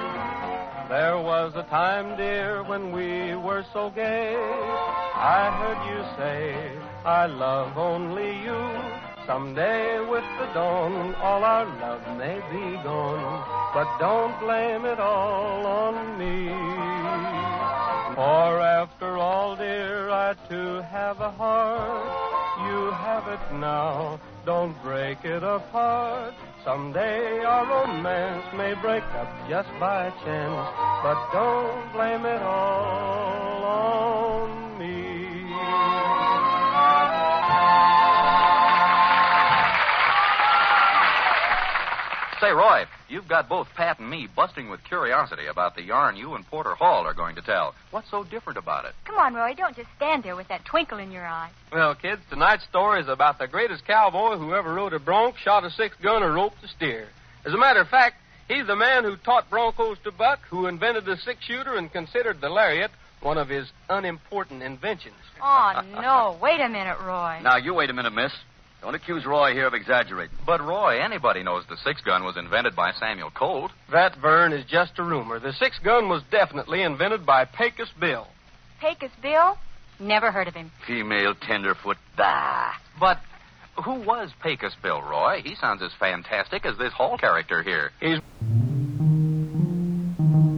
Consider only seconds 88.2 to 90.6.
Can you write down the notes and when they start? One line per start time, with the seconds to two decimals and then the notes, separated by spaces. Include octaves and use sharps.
88.41 A2
88.51 A#2
88.60 C3
88.70 D3
89.00 D#3
89.54 D#3
89.60 F3
90.19 D#3
90.34 D#3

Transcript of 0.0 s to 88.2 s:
There was a time, dear, when we were so gay. I heard you say, I love only you. Someday with the dawn, all our love may be gone. But don't blame it all on me. For after all, dear, I too have a heart. You have it now. Don't break it apart. Someday our romance may break up just by chance. But don't blame it all Roy, you've got both Pat and me busting with curiosity about the yarn you and Porter Hall are going to tell. What's so different about it? Come on, Roy. Don't just stand there with that twinkle in your eye. Well, kids, tonight's story is about the greatest cowboy who ever rode a bronc, shot a six gun, or roped a steer. As a matter of fact, he's the man who taught broncos to buck, who invented the six shooter, and considered the lariat one of his unimportant inventions. Oh, no. Wait a minute, Roy. Now, you wait a minute, miss. Don't accuse Roy here of exaggerating. But, Roy, anybody knows the six gun was invented by Samuel Colt. That, Vern, is just a rumor. The six gun was definitely invented by Pecos Bill. Pecos Bill? Never heard of him. Female tenderfoot. Bah. But who was Pecos Bill, Roy? He sounds as fantastic as this Hall character here. He's